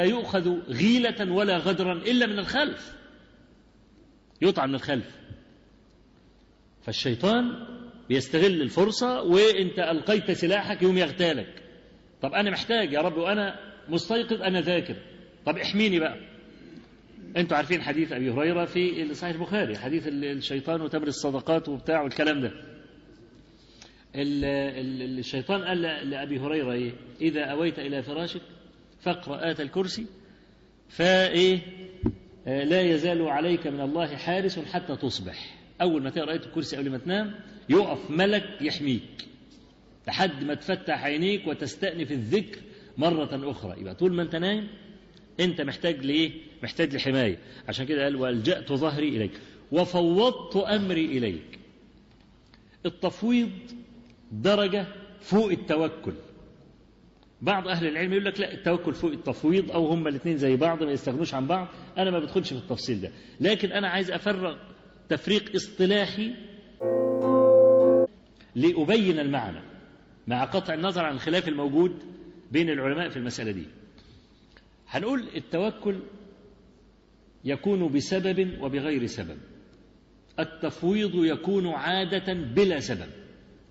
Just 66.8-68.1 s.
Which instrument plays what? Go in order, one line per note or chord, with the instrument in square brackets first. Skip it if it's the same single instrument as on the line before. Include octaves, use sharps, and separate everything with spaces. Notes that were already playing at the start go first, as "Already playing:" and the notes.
Already playing: [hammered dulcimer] A#2 A3 C4 G4 A#4
A#2 A3 C4 C5
A#2 A3 C4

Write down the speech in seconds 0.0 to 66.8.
يؤخذ غيلة ولا غدرا إلا من الخلف. يطعن من الخلف. فالشيطان بيستغل الفرصة وانت ألقيت سلاحك يوم يغتالك. طب أنا محتاج يا رب وأنا مستيقظ أنا ذاكر. طب احميني بقى. أنتوا عارفين حديث أبي هريرة في صحيح البخاري حديث الشيطان وتمر الصدقات وبتاع والكلام ده. ال- ال- الشيطان قال لأبي هريرة إيه؟ إذا أويت إلى فراشك فاقرأ آت الكرسي فإيه؟ آه، لا يزال عليك من الله حارس حتى تصبح. أول ما تقرأ آية الكرسي قبل ما تنام يقف ملك يحميك لحد ما تفتح عينيك وتستأنف الذكر مرة أخرى. يبقى طول ما أنت نايم أنت محتاج لإيه؟ محتاج لحماية. عشان كده قال وألجأت ظهري إليك وفوضت أمري إليك. التفويض درجة فوق التوكل. بعض أهل العلم يقول لك لا التوكل فوق التفويض أو هما الاثنين زي بعض ما يستغنوش عن بعض. أنا ما بدخلش في التفصيل ده. لكن أنا عايز أفرغ تفريق اصطلاحي